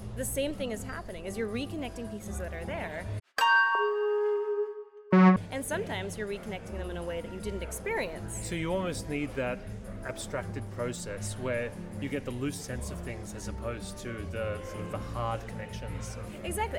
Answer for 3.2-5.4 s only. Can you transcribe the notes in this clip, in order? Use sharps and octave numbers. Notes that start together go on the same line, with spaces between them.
A#5 C#6 G6
G#4
F#3 C#6